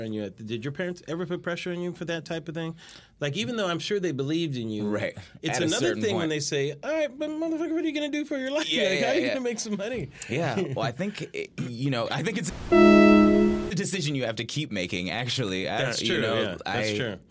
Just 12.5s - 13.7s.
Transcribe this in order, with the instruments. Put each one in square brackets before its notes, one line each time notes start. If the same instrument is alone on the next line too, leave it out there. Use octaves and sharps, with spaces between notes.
[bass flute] G#3 [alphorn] D#4 [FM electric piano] F4 [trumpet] E5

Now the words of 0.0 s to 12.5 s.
on you. Did your parents ever put pressure on you for that type of thing? Like, even though I'm sure they believed in you, Right. It's At another certain thing when they say, "All right, but motherfucker, what are you going to do for your life? Yeah, like, yeah, how are you yeah. going to make some money?" Yeah, well, I think it- you know, I think it's